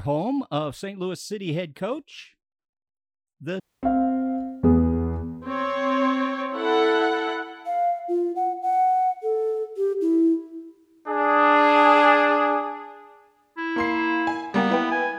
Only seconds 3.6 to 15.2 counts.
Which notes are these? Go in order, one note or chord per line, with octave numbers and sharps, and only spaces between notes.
C4 F5
E2 B3 G#4
C4 C#5
E4 A4 F#5
F5
F4
F#5
F#5
A4
G4
E4
D4 G#4
E4
A#3 C6 C7
G#5
G3 A#3 B3 G4
E4 B4 G5
G#5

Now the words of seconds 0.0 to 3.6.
home of St. Louis City head coach, the